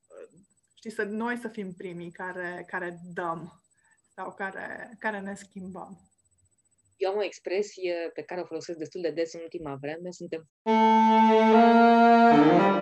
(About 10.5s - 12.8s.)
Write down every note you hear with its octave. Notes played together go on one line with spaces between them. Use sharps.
A3
A#3
D3
D#3
F3
G3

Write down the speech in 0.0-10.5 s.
știi, să noi să fim primii care, care dăm sau care, care ne schimbăm. Eu am o expresie pe care o folosesc destul de des în ultima vreme, suntem